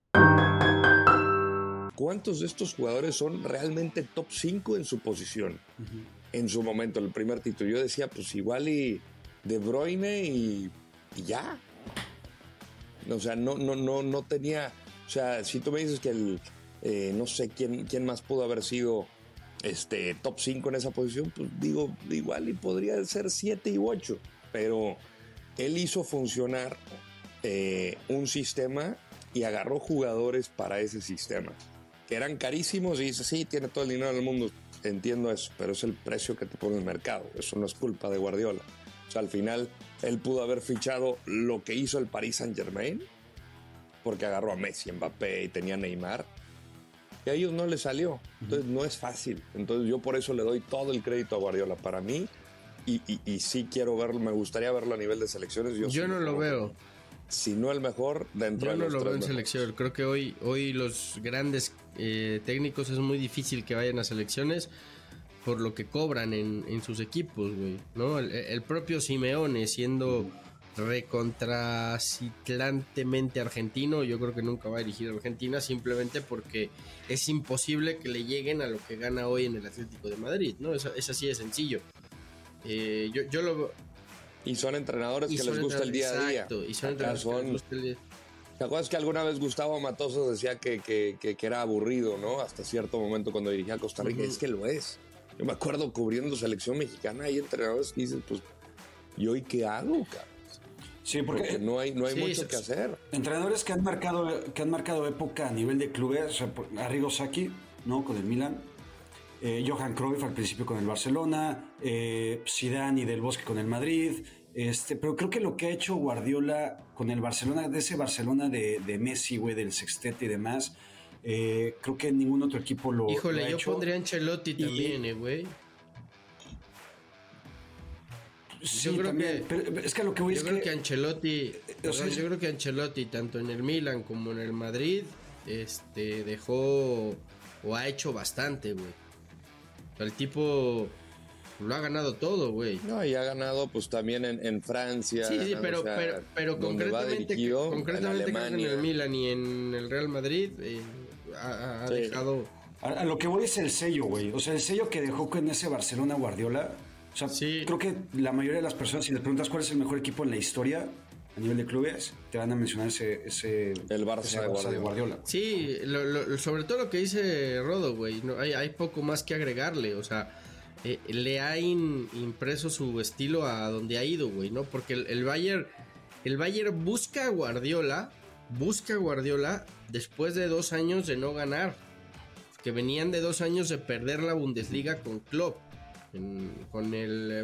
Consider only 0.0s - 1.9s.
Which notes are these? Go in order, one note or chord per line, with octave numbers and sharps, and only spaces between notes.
G2 D#3 G3 G6
G#6
G#6
G6
E6